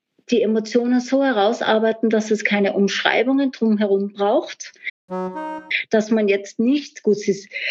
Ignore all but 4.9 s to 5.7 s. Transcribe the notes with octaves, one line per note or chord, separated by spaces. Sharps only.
F#3
D#4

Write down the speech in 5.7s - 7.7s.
dass man jetzt nicht, gut, ist,